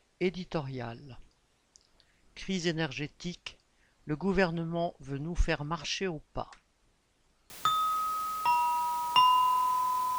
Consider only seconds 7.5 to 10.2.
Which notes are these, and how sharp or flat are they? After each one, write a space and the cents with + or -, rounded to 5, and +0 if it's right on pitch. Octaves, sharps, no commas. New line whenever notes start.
D#6 +30
B5 -40
B5 +30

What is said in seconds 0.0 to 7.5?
éditoriale. Crise énergétique, le gouvernement veut nous faire marcher au pas.